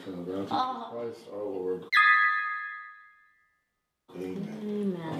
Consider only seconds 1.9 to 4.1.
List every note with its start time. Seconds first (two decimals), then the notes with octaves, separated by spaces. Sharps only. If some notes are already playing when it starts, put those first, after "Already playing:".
1.93 D#6 G#6 A6 B6 C7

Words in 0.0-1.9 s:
from the bounty Oh. of Christ our Lord.